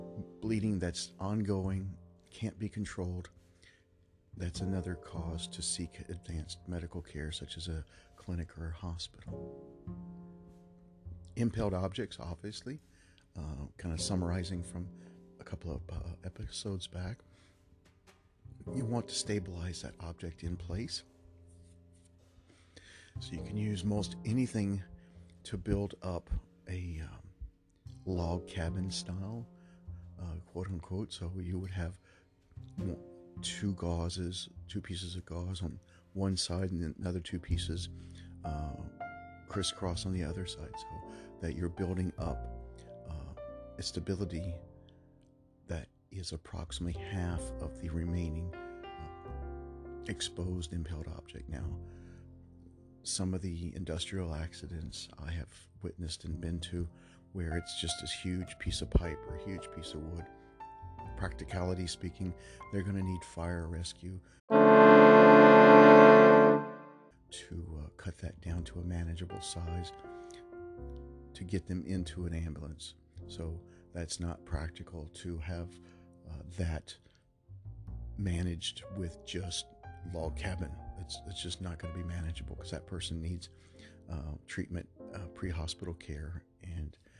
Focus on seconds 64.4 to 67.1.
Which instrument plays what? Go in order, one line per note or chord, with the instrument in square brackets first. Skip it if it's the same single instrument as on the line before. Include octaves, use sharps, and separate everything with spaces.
[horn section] D3 F3 A3 C#4 D4 C5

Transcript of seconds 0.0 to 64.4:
bleeding that's ongoing, can't be controlled, that's another cause to seek advanced medical care, such as a clinic or a hospital. Impaled objects, obviously, uh, kind of summarizing from a couple of uh, episodes back. You want to stabilize that object in place. So you can use most anything to build up a um, log cabin style, uh, quote unquote. So you would have two gauzes, two pieces of gauze on one side, and another two pieces uh, crisscross on the other side, so that you're building up uh, a stability that is approximately half of the remaining uh, exposed impaled object. Now, some of the industrial accidents I have witnessed and been to where it's just this huge piece of pipe or a huge piece of wood. Practicality speaking, they're going to need fire rescue